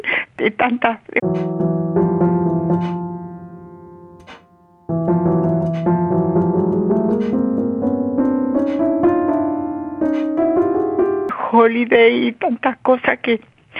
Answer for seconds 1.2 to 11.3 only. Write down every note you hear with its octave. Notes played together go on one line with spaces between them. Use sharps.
E3 F#3
E3 F#3
F3 G3
F3
E3
F3
E3
F3
E3 F#3
E3
E3
F3
E3 F#3
F3 G3
F#3 G#3
F#3 G#3
G3 A3
G#3 A#3
A#3 C4
A#3 C4
B3 C#4
C4 D4
C#4 D#4
D4 E4
D#4 F4
D4 E4
C#4 D#4
E4 F#4
F4 G4
F#4 G#4
F4 G4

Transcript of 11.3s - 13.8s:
holiday y tantas cosas que...